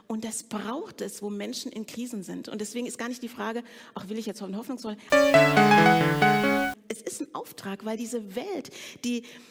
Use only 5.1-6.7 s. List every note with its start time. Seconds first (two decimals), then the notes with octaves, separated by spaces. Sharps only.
5.12 C#4 D5
5.34 D3 E5
5.57 G#3 F#5
5.71 G#5
5.78 E3
5.86 F#5
6.01 D3
6.22 G#3 F#5
6.43 C#4